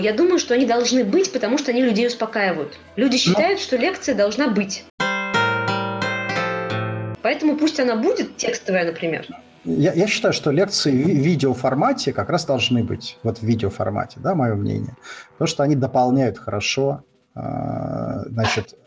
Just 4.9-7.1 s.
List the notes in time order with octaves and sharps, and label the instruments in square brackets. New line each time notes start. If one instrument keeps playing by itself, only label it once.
[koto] G3 C5
A2 A#4
G3
A2 C5
G4
F3 A4
A2